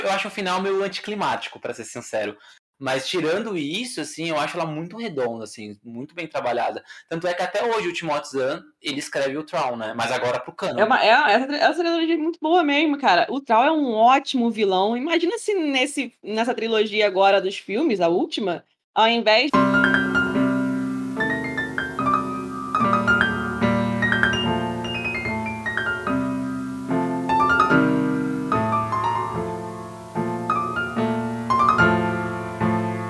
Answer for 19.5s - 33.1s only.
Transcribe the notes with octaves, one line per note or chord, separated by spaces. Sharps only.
C3 G3 C6
F6
G6
G6
F6
C3 G3
C3 D#3 A3 A6
A#6
C7
A6
G6
C3 G3 D#6
D6
D#6
D#6
A#2 G3 D6
D#6
F6
G6
A#2 G3
A#6
G6
G6
F7
A#2 F3 A3
F7
D#7
D#7
C7
A2 A3 C7
D7
A#6
G6
F6
C3 G3 D#6
C3 F3 A3
A5
D6
F6
D#6
C3 D#3 G3 F6
A2 A3 D#6
D6
C6
A#5
C6
A2 F3 A3
A#2 F3 A3
D#6
D6
F6
A#2 A3
C6
D6
D#6
A2 F3 A3 F6
A2 F3 A3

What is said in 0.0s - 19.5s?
eu acho o final meio anticlimático, para ser sincero. Mas tirando isso, assim, eu acho ela muito redonda, assim, muito bem trabalhada. Tanto é que até hoje o Timothy Zahn, ele escreve o Troll, né? Mas agora pro cano. É uma, é, essa, essa trilogia é muito boa mesmo, cara. O Troll é um ótimo vilão. Imagina se nesse, nessa trilogia agora dos filmes, a última, ao invés